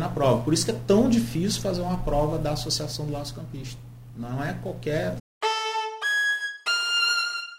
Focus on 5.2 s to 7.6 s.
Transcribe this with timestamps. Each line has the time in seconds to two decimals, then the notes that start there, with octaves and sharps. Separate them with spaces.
5.42 A4
6.02 G#6
6.66 F6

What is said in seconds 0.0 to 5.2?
na prova. Por isso que é tão difícil fazer uma prova da associação do laço campista. Não é qualquer